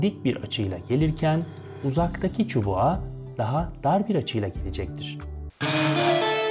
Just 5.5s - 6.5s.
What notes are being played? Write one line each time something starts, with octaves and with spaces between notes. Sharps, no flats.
D3 D#4
F4 D5
E5
A4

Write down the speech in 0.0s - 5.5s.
dik bir açıyla gelirken uzaktaki çubuğa daha dar bir açıyla gelecektir.